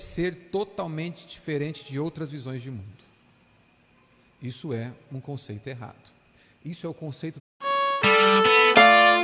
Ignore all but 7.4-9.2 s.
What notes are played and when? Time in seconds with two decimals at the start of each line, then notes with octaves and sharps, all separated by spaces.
7.63 C#5
8.04 G3 A4
8.45 B3
8.77 A3 F4 D5 F5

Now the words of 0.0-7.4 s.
ser totalmente diferente de outras visões de mundo. Isso é um conceito errado. Isso é o conceito